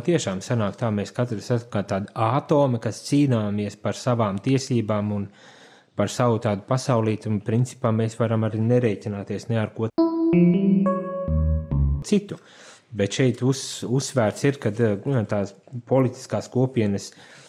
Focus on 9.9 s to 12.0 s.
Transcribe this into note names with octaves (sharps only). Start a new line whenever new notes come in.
E4
F3
G3
C#5
D#2
C#2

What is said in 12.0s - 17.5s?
citu. Bet šeit uz, uzsvērts ir, ka nu, tās politiskās kopienas